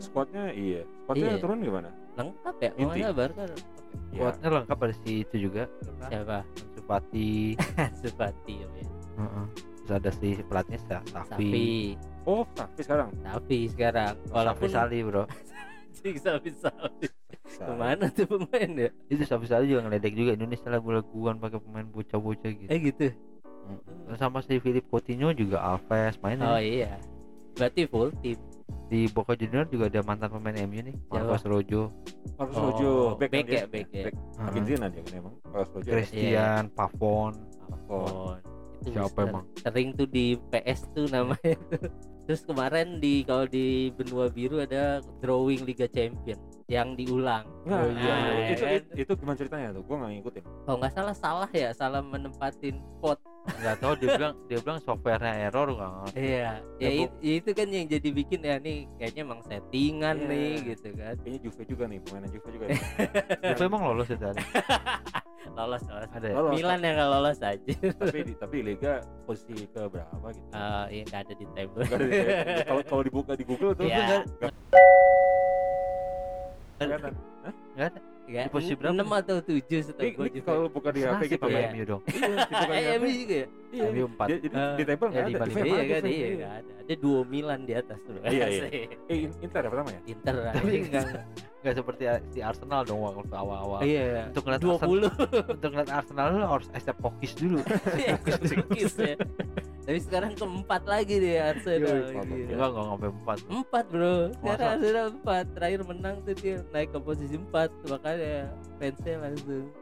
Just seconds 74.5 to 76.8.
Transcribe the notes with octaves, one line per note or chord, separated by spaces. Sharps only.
C#5 F#5 B6